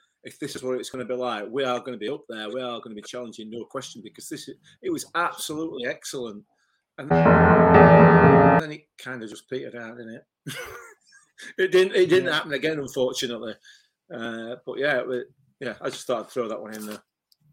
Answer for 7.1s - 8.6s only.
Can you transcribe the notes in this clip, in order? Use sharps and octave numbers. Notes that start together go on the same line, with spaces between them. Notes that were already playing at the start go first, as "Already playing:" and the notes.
Already playing: E2
F1
F1
E2
F1
C#3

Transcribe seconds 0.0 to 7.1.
If this is what it's going to be like, we are going to be up there. We are going to be challenging, no question, because this is, it was absolutely excellent. And